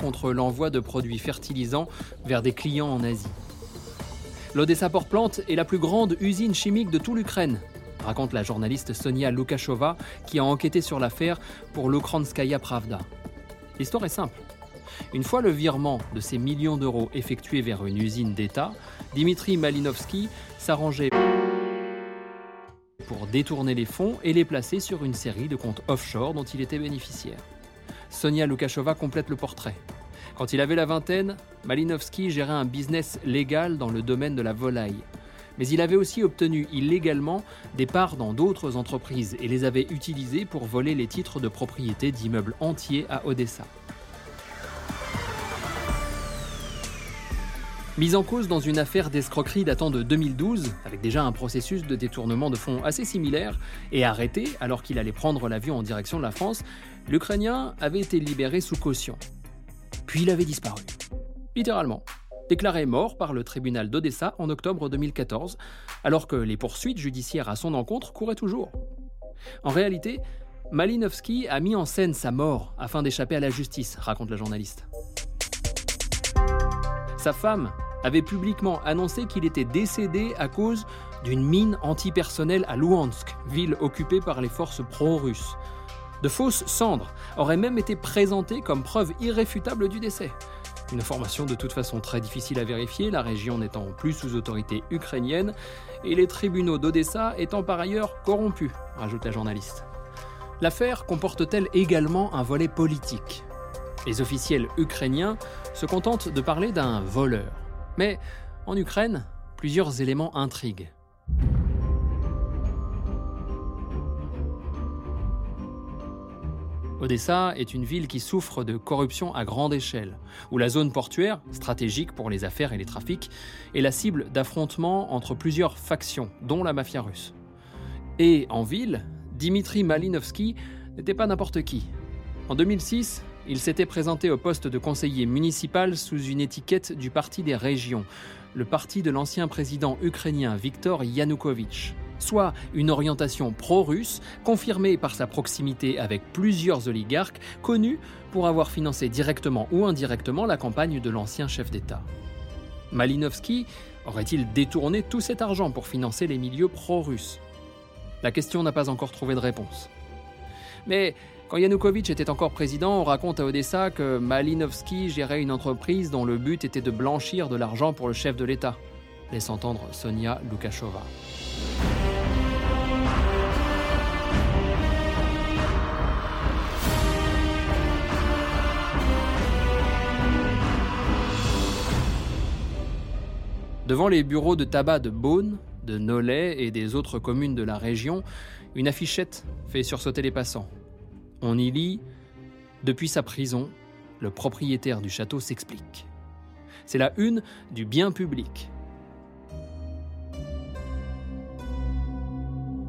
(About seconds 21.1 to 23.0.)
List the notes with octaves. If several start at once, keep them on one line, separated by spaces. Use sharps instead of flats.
F#3 G3 A#3 F4 F#4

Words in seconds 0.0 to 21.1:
contre l'envoi de produits fertilisants vers des clients en Asie. L'Odessa Port Plante est la plus grande usine chimique de toute l'Ukraine, raconte la journaliste Sonia Lukashova qui a enquêté sur l'affaire pour l'Ukranskaya Pravda. L'histoire est simple. Une fois le virement de ces millions d'euros effectué vers une usine d'État, Dimitri Malinovski s'arrangeait